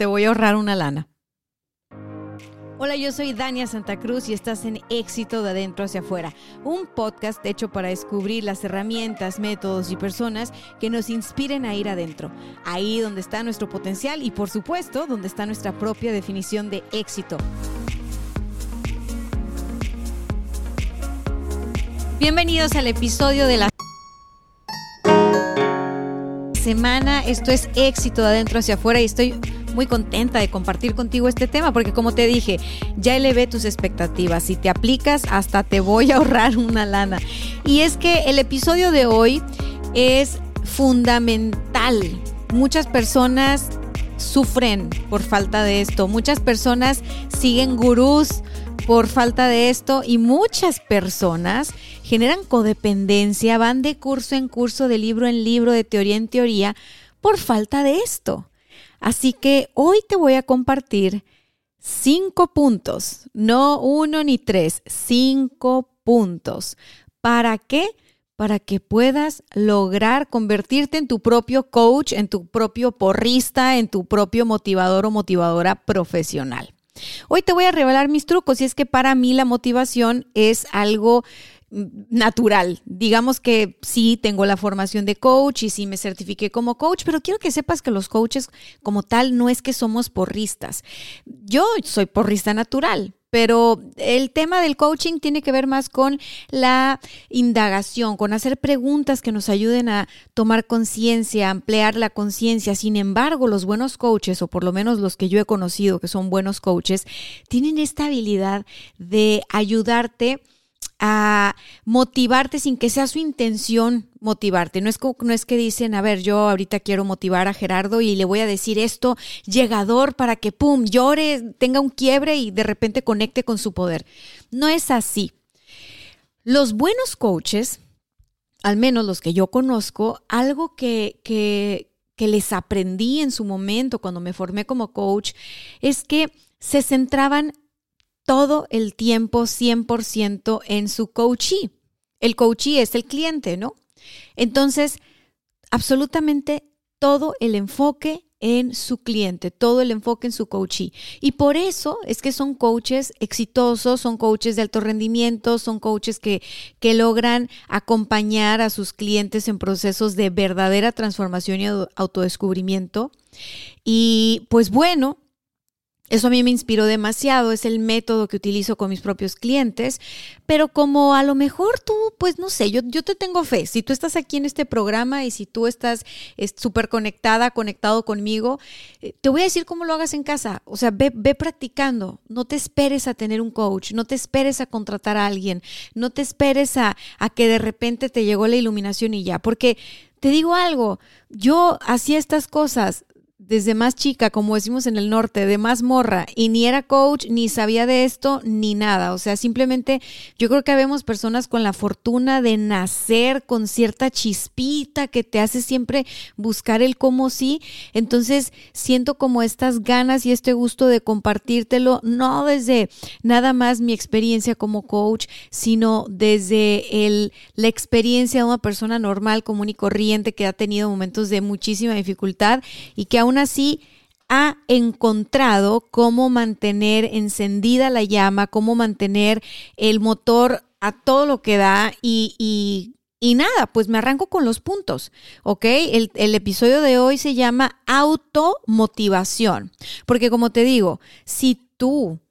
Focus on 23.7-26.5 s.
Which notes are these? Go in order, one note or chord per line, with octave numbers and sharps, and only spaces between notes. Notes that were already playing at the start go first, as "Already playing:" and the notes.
C#6
A5 A#5
G#2 F3 G#3 D#4 F#4
C#5
C#3 F#3